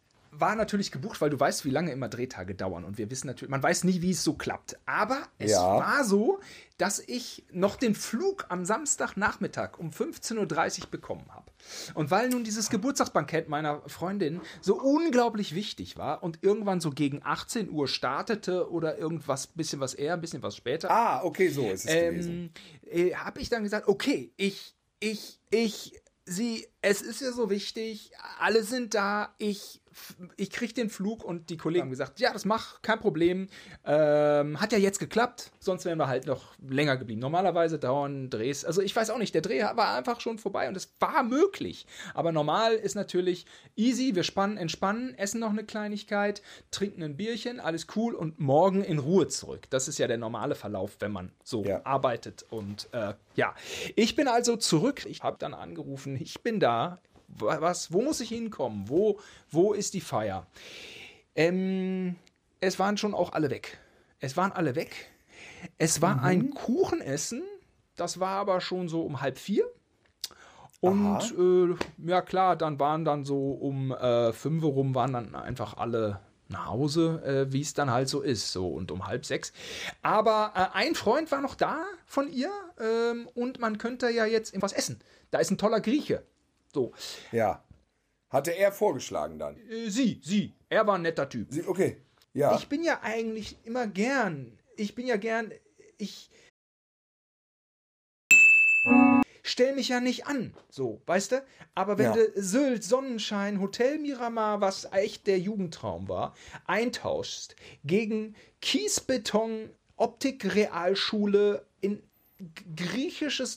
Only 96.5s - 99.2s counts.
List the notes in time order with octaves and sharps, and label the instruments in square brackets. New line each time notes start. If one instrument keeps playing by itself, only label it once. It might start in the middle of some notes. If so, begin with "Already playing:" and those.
[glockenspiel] E7
[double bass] B3 C#4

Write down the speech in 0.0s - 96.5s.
war natürlich gebucht, weil du weißt, wie lange immer Drehtage dauern und wir wissen natürlich, man weiß nie, wie es so klappt. Aber es Ja. war so, dass ich noch den Flug am Samstagnachmittag um 15.30 Uhr bekommen habe. Und weil nun dieses Geburtstagsbankett meiner Freundin so unglaublich wichtig war und irgendwann so gegen 18 Uhr startete oder irgendwas, bisschen was eher, ein bisschen was später, Ah, okay, so ist es gewesen. ähm, äh, habe ich dann gesagt, okay, ich, ich, ich, sie, es ist ja so wichtig, alle sind da, ich, ich krieg den Flug und die Kollegen haben gesagt, ja, das mach, kein Problem, ähm, hat ja jetzt geklappt, sonst wären wir halt noch länger geblieben. Normalerweise dauern Drehs, also ich weiß auch nicht, der Dreh war einfach schon vorbei und es war möglich, aber normal ist natürlich easy, wir spannen, entspannen, essen noch eine Kleinigkeit, trinken ein Bierchen, alles cool und morgen in Ruhe zurück. Das ist ja der normale Verlauf, wenn man so Ja. arbeitet. Und äh, ja, ich bin also zurück. Ich habe dann angerufen, ich bin da. Wa- Was, wo muss ich hinkommen? Wo, wo ist die Feier? Ähm, es waren schon auch alle weg. Es waren alle weg. Es war ein Kuchenessen. Das war aber schon so um halb vier. Und äh, ja klar, dann waren dann so um äh, fünf rum waren dann einfach alle nach Hause, äh, wie es dann halt so ist, so und um halb sechs. Aber äh, ein Freund war noch da von ihr ähm, und man könnte ja jetzt irgendwas essen. Da ist ein toller Grieche. So, Ja. Hatte er vorgeschlagen dann. äh, sie, sie, er war ein netter Typ. Sie, okay. Ja. Ich bin ja eigentlich immer gern. Ich bin ja gern. Ich